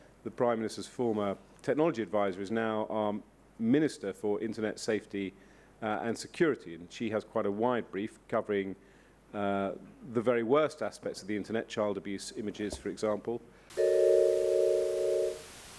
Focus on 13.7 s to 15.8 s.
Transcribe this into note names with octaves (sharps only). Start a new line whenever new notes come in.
F#4 A4 A#4 C#5 D#5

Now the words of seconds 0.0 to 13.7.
the Prime Minister's former technology advisor, is now our Minister for Internet Safety uh, and Security, and she has quite a wide brief covering uh, the very worst aspects of the internet, child abuse images, for example,